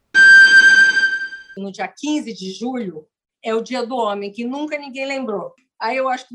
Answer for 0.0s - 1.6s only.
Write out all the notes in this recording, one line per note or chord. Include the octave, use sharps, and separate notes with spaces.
G6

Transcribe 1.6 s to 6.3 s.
no dia 15 de julho é o Dia do Homem, que nunca ninguém lembrou. Aí eu acho que